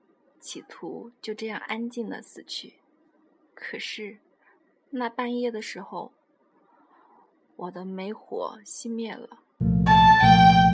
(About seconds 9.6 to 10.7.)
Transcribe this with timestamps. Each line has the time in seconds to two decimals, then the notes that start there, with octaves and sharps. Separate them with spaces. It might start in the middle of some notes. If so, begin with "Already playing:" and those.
Already playing: C2 A#2 F3 A3
9.86 A5
10.21 C2 A#2 F3 A3 G5